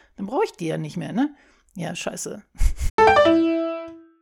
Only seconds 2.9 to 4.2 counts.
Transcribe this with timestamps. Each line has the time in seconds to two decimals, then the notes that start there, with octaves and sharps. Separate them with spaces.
2.98 A4
3.07 G5
3.16 D5
3.25 E4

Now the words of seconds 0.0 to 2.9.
Dann brauche ich die ja nicht mehr, ne? Ja, scheiße.